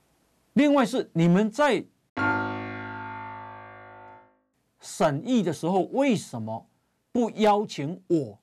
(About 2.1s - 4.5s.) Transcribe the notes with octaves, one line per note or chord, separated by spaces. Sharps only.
G#1 F6